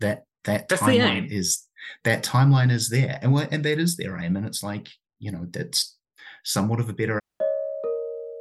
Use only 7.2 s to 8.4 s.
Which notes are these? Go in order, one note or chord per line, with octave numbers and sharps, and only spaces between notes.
C#5 D#5
A#4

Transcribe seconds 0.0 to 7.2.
that that That's timeline is that timeline is there, and and that is their aim, and it's like you know that's somewhat of a better